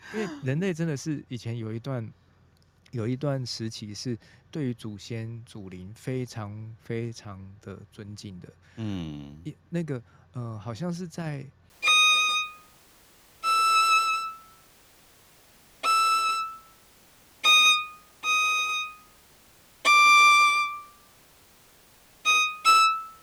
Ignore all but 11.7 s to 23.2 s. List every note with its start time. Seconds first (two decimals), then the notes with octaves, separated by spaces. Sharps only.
11.84 D#6
13.44 E6
15.84 E6
17.44 D#6
18.25 D#6
19.85 D6
22.26 D#6
22.66 E6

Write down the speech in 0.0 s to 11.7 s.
因为人类真的是以前有一段。有一段时期是对于祖先祖灵非常非常的尊敬的，嗯，一那个呃，好像是在